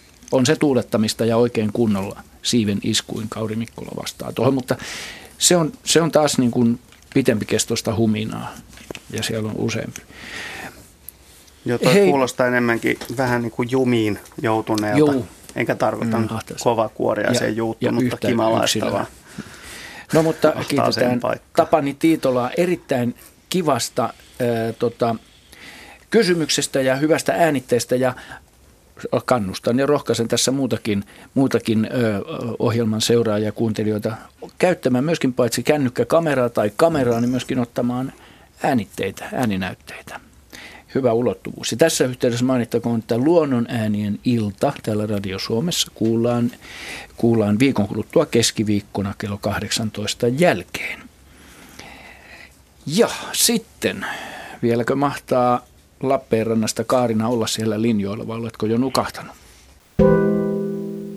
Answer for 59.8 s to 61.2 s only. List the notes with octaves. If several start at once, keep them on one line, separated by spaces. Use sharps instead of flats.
E3 G#3 G4 B4 C5